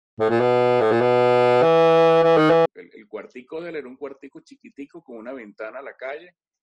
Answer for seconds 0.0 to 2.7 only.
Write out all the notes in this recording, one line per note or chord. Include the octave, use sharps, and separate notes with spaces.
A2
A#2
B2
A2
A#2
B2
E3
E3
D#3
E3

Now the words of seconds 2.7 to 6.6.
El, el, cuartico de él era un cuartico chiquitico con una ventana a la calle.